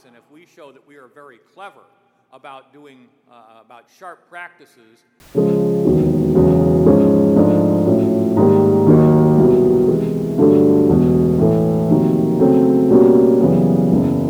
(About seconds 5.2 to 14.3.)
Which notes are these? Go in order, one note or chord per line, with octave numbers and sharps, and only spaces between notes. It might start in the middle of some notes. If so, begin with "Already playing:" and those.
C#3 F3 G#3
E1 D#2 D#3 F#3 B3
E1 E2 C#3 F#3
G#2 F3 G#3 C#4
G#2 F3 A3 D4
A2 F#3 A3 C#4 F4
G#2 D#3 G3 A#3
D#2 D#3 F#3 A#3 D#4
C2 B2 F#3 B3
C3 E3 G#3
G2 D3 F#3 A3
E1 E2 B2
A2 E3 A3
F2 C3 D#3 F#3 A#3
C#3 F#3 A3 C4
B2 G3 A#3 C#4 F#4
F#2 C#3 E3 G3 B3
F#1 E2 C#3